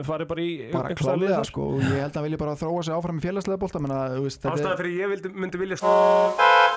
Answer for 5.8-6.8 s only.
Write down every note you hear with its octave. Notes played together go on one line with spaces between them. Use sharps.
F#3 G#3
A4 B4 C5 F5 G#5 C6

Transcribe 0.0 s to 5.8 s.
fari bara í bara klálega sko og ég held að hann vilja bara þróa sig áfram í félagslega bolta menna, þú veist, þetta Ástæða er, fyrir ég vildi, myndi vilja